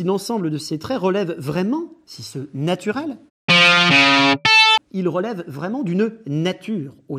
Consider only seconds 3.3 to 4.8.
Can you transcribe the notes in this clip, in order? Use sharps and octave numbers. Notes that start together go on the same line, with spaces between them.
F3
C#3
A4